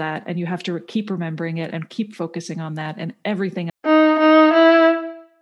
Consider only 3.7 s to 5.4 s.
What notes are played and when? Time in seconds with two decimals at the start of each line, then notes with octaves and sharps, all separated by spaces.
3.85 D#4
4.19 D#4
4.53 E4